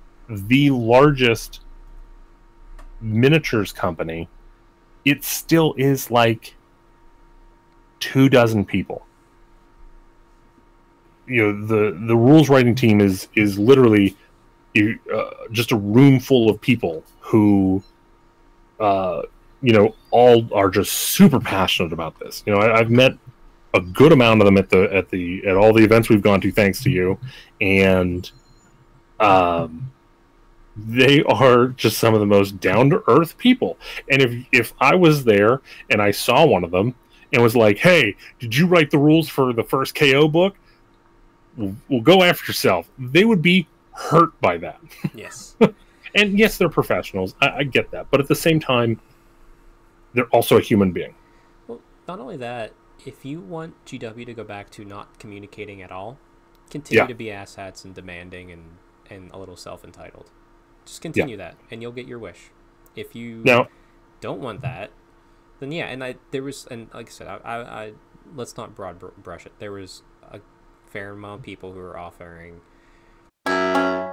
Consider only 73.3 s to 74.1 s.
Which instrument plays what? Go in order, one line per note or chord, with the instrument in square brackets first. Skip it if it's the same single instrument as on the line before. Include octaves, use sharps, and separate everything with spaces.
[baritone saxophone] F#2 [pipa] E4
[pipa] C#4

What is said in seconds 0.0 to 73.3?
the largest miniatures company, it still is like two dozen people. You know, the the rules writing team is is literally uh, just a room full of people who, uh, you know, all are just super passionate about this. You know, I, I've met a good amount of them at the at the at all the events we've gone to thanks to you. And um they are just some of the most down to earth people. And if if i was there and i saw one of them and was like hey did you write the rules for the first ko book? Well, well go after yourself. They would be hurt by that. Yes. and yes they're professionals. I, I get that. But at the same time they're also a human being Well, not only that, if you want GW to go back to not communicating at all, continue Yeah. to be asshats and demanding and and a little self entitled. Just continue that, and you'll get your wish. If you Now, don't want that, then yeah. And I there was and like I said, I, I, I let's not broad br- brush it. There was a fair amount of people who were offering